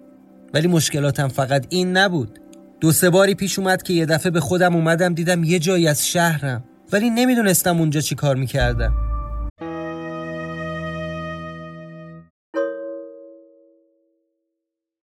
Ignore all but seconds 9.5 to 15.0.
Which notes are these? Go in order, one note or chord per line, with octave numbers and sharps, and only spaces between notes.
E2 E3 D#5
E4 A4 A#4 C#5 C6 D#6